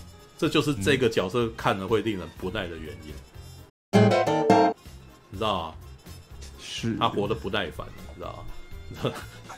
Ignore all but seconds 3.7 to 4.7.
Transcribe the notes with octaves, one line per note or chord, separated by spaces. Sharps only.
E2 A2 G3 G#3 G#4 G5
F4 B4 C5 D#5 E5 F#5
D#2 D#3 A4 D5
A3 C4 D#4 A#4 F5 A5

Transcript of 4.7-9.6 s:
你知道吗？是他活得不耐烦，你知道吗？